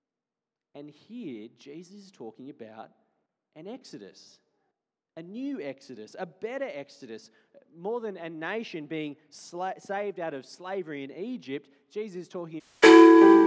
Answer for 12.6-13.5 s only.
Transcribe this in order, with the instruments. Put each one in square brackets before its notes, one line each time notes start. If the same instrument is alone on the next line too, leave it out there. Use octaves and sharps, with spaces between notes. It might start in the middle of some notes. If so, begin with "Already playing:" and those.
[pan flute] E4 [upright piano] F#4 A4
[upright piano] G4